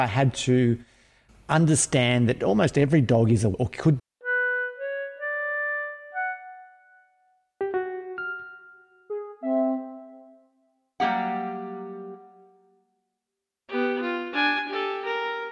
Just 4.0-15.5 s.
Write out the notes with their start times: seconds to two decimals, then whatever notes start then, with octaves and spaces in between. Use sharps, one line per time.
4.24 B4
4.77 C#5
5.20 D5
6.15 F#5
7.61 G4
7.74 F#4
8.18 F6
9.10 G#4
9.43 C4 E5
11.00 F#3 G3 A#3 G4 F#5
13.69 B3 G4
14.02 F4
14.33 D4 G#5
14.68 G4 A4
15.05 A#4